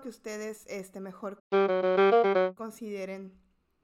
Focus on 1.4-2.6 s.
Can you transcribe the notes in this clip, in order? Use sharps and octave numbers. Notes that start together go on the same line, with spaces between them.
G3
F#3
F#3
G3
A#3
G3
F#3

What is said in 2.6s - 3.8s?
consideren